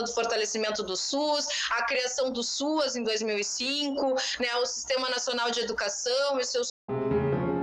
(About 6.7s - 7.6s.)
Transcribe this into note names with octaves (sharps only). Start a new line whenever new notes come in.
C3 G#3
C#3
F3 C#4